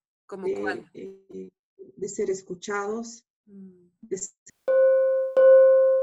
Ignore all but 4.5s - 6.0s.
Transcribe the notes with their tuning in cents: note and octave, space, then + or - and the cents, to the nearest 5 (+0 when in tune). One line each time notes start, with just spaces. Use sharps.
C5 +15
C5 +15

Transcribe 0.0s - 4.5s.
¿Como de, cuál? eh, de ser escuchados, Mm, de ser